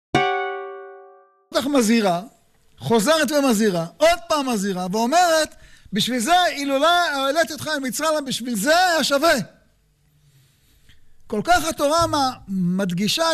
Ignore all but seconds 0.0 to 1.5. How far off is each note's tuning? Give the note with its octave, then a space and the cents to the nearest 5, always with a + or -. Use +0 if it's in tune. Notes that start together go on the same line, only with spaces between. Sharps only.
G4 +0 C#5 +5 F#5 -10